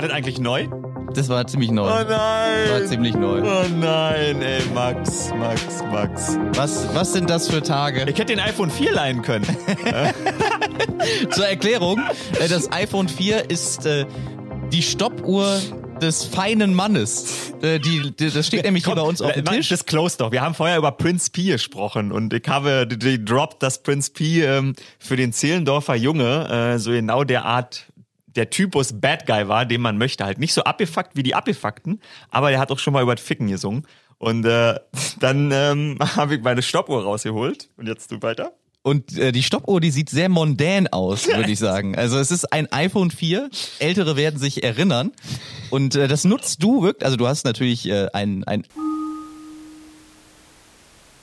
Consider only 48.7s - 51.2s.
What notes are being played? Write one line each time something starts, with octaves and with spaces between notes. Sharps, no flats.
D#4 G5 D#6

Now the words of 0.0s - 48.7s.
das eigentlich neu? Das war ziemlich neu. Oh nein! War ziemlich neu. Oh nein, ey, Max, Max, Max. Was, was sind das für Tage? Ich hätte den iPhone 4 leihen können. Zur Erklärung, äh, das iPhone 4 ist äh, die Stoppuhr des feinen Mannes. Äh, die, die, das steht nämlich hier bei uns auf dem Tisch. Das close doch. Wir haben vorher über Prince P gesprochen und ich habe gedroppt, dass Prince P ähm, für den Zehlendorfer Junge äh, so genau der Art der Typus Bad Guy war, den man möchte. Halt nicht so abgefuckt wie die Abgefuckten, aber der hat auch schon mal über das Ficken gesungen. Und äh, dann ähm, habe ich meine Stoppuhr rausgeholt. Und jetzt du weiter. Und äh, die Stoppuhr, die sieht sehr mondän aus, würde ich sagen. Also es ist ein iPhone 4. Ältere werden sich erinnern. Und äh, das nutzt du wirklich, also du hast natürlich äh, ein, ein